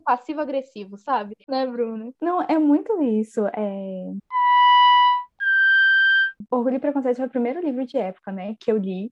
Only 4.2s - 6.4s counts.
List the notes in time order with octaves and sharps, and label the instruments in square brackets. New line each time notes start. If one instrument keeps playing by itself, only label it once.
[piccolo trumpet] B5
G6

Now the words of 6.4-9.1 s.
Orgulho e Preconceito foi o primeiro livro de época, né, que eu li.